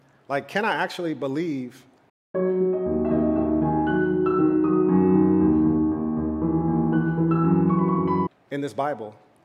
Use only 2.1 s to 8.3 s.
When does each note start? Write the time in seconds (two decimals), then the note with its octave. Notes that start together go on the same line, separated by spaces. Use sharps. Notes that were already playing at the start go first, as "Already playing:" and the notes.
2.34 F#3 C#5
2.60 F#3
2.73 D#5
2.86 D#2
3.05 E5
3.10 D#2 D#5
3.36 D#3 E5
3.61 D#3 G#5
3.87 F#3 F#6
4.12 F#3
4.26 E6
4.38 D#3
4.64 F#3 D#6
4.89 F#2
5.14 D#3
5.40 D#2
5.65 D#2
5.91 D#2
6.17 D#2
6.42 E3
6.68 D#2
6.92 E3 F#6
7.17 E3
7.31 E6
7.44 F#2
7.69 F#2 C#6
7.79 B5
7.88 C#6
7.94 F#2
8.07 B5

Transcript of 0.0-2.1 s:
like, can I actually believe